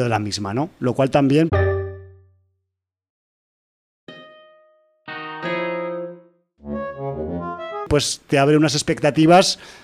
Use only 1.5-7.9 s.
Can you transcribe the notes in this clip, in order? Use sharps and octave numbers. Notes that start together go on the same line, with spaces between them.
F#2 G4 D5 A6
D#5
D#3 D#4 F#4
F3 D#4 E4 G#4 C#5
D2
C#5
C#3
D#2
F2
F4
E5
G#4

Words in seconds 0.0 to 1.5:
de la misma, ¿no? Lo cual también